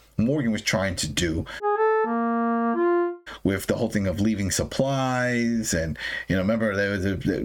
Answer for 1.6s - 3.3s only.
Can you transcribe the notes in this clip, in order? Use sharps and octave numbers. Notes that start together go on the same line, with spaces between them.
G#4
A4
A#3
F4